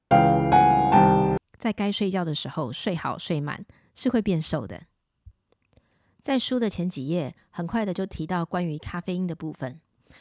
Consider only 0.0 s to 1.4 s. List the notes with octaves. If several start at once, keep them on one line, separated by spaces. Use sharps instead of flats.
C#2 C#3 E3 F5 G5
F#5 G#5
C2 C3 D#3 G5 A5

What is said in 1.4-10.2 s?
在该睡觉的时候睡好睡满是会变瘦的。在书的前几页，很快的就提到关于咖啡因的部分。